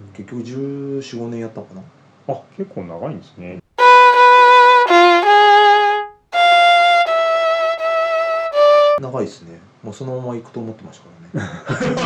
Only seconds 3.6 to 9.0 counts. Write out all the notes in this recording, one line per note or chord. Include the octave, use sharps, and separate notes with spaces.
B4
B4
F4
G#4
F5
E5
E5
D5